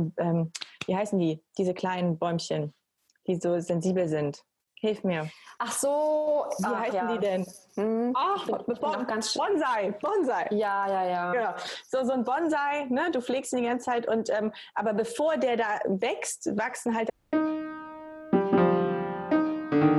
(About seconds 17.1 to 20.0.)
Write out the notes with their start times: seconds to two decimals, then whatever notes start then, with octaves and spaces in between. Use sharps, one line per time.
17.33 D#4
18.33 G3
18.53 G3
18.57 F3
19.31 D#4
19.72 D3
19.81 D#3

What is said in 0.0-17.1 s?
ein, ähm, wie heißen die? Diese kleinen Bäumchen, die so sensibel sind. Hilf mir. Ach so, wie ach, heißen ja. die denn? Hm. Ach, bon, ganz Bonsai, Bonsai. Ja, ja, ja. Genau. So, so ein Bonsai, ne? du pflegst ihn die ganze Zeit und ähm, aber bevor der da wächst, wachsen halt